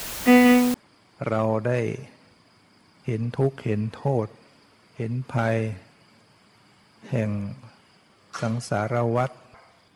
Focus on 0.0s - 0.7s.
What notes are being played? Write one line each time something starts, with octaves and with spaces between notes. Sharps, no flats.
B3